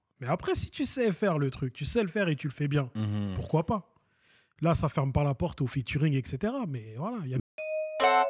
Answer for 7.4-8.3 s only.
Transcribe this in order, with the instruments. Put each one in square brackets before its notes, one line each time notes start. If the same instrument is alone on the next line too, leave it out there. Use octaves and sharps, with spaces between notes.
[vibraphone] D#5
[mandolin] C4 A4 F#5 [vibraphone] C#5 E5